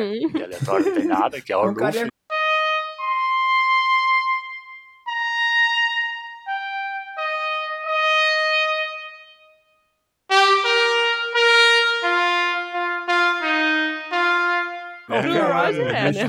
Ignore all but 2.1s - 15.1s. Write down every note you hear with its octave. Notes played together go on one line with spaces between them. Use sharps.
D#5
C6
A#5
G5
D#5
D#5
G4
A#4
A#4
F4
F4
F4
D#4
F4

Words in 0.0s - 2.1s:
Uhum. E aleatório não tem nada, que é o Um cara Luffy, é né?